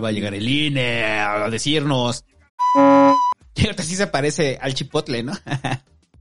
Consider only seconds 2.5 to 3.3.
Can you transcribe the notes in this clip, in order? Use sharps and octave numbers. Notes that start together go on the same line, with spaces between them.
B5
C#4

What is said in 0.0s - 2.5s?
Va a llegar el INE a decirnos.